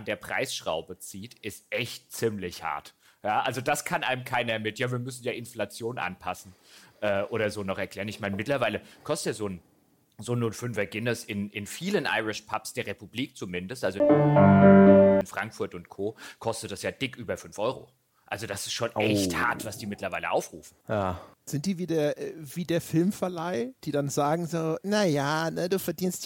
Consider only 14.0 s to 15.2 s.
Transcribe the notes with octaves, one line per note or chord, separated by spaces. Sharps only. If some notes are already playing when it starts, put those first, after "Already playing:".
Already playing: D4
D3
G2
G3
D4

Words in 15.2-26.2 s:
in Frankfurt und Co., kostet das ja dick über 5 Euro. Also das ist schon echt oh. hart, was die mittlerweile aufrufen. Ja. Sind die wie der, äh, wie der Filmverleih, die dann sagen so, naja, ne, du verdienst